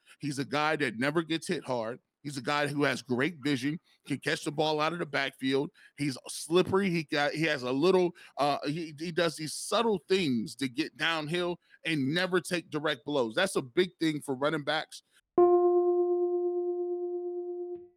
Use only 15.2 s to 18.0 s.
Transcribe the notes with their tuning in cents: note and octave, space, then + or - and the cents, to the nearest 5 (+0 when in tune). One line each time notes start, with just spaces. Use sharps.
F4 +20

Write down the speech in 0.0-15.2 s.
He's a guy that never gets hit hard. He's a guy who has great vision, can catch the ball out of the backfield. He's slippery. He got he has a little uh he, he does these subtle things to get downhill and never take direct blows. That's a big thing for running backs.